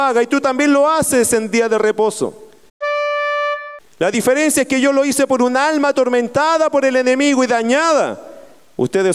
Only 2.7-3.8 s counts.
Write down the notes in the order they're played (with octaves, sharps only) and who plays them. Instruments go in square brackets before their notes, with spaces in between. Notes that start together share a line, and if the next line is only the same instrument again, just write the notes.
[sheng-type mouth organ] D5